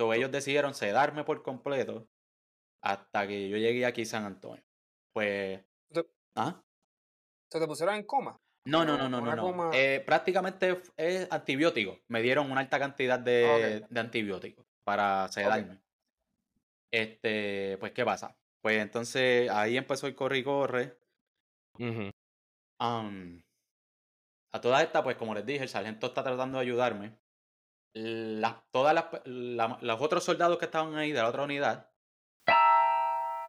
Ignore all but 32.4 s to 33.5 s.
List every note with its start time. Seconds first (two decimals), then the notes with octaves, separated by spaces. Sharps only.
32.48 E5 G5 A5 A#5 E6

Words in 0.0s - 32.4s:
So, ellos decidieron sedarme por completo hasta que yo llegué aquí a San Antonio. Pues. ¿Ah? ¿Se te pusieron en coma? No, no, no, no, no. una no. coma- Eh, prácticamente es antibiótico. Me dieron una alta cantidad de, de antibióticos para sedarme. Este, pues, ¿qué pasa? Pues entonces ahí empezó el corre y corre. A todas estas, pues como les dije, el sargento está tratando de ayudarme. Las, todas las, la- los otros soldados que estaban ahí de la otra unidad,